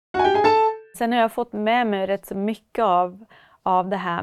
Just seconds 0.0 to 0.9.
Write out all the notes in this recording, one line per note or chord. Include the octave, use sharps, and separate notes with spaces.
F#4 F#5
G#5
G4 G5
G#4 G#5
A4 A5